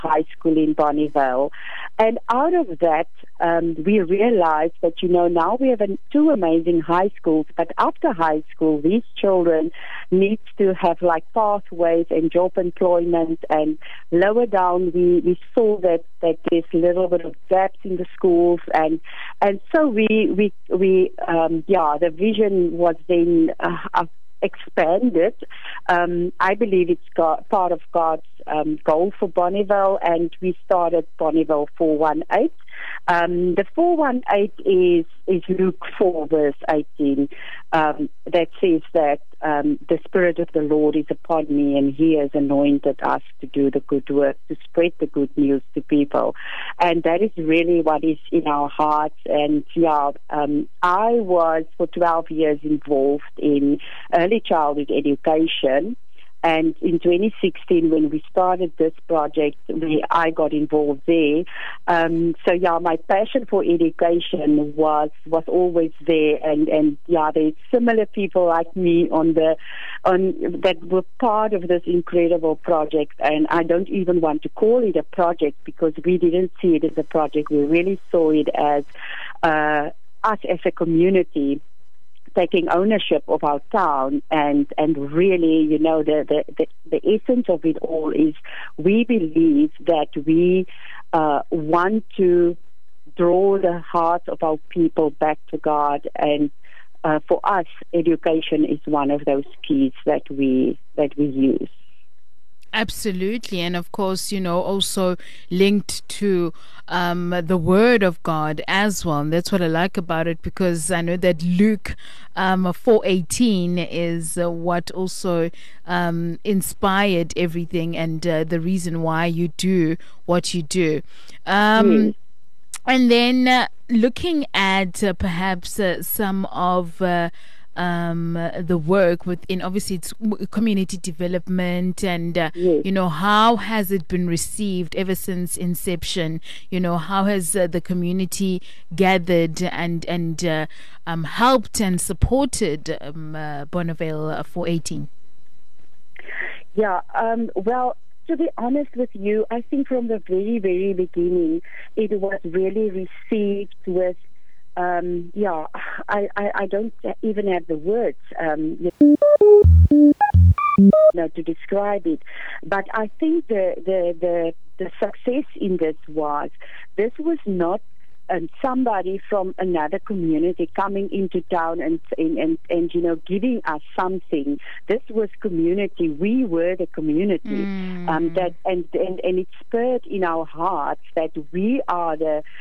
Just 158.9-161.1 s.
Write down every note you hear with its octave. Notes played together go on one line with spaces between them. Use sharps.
D4
D5
G#4
E2
D4
G#5
F2
D6
G3
D#5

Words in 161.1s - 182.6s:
know, to describe it. But I think the, the, the, the success in this was, this was not and somebody from another community coming into town and, and and and you know giving us something. This was community. We were the community. Mm. Um, that and, and and it spurred in our hearts that we are the